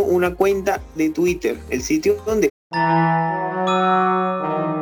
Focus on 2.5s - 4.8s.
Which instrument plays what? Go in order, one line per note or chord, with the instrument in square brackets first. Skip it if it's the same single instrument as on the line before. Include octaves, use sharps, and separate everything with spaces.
[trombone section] E3 [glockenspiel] A#5 A6
[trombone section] F#3
[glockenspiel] D6 E6 D#7
[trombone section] D#3 E3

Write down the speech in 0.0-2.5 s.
una cuenta de Twitter, el sitio donde